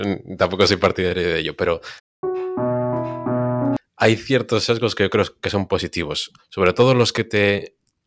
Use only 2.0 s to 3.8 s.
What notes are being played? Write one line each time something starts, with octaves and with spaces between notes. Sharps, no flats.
F#4
B2
E4
B2
C#4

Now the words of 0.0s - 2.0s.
Tampoco soy partidario de ello, pero